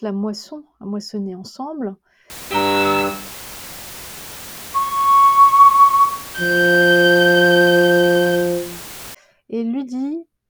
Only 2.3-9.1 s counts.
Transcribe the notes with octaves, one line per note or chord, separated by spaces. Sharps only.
G2 G4 A#5 E6
C#6
F3 G6